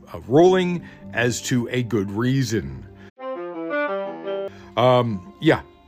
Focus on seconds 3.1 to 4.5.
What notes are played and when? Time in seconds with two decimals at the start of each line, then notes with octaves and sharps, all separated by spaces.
3.18 C4
3.35 F3
3.53 E3
3.70 D4
3.87 G3
4.05 E2
4.22 G3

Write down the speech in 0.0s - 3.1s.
ruling as to a good reason.